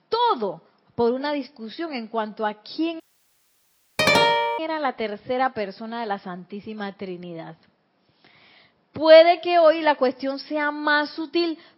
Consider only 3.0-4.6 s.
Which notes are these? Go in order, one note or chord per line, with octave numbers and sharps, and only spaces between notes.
D#5
D5
A#4